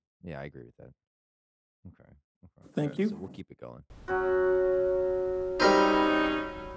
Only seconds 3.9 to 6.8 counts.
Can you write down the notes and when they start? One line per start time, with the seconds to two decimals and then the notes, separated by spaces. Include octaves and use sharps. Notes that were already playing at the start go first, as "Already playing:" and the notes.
4.08 F#3 C#4 F#4
5.60 G3 C4 C#4 D#4 A#4 C5 E5 B5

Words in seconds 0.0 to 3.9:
Yeah, I agree with that. Okay. okay. Thank Alright, you. So we'll keep it going.